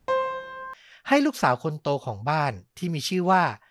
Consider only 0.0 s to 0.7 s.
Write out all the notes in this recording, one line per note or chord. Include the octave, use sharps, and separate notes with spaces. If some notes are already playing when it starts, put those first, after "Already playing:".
C5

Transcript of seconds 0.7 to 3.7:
ให้ลูกสาวคนโตของบ้านที่มีชื่อว่า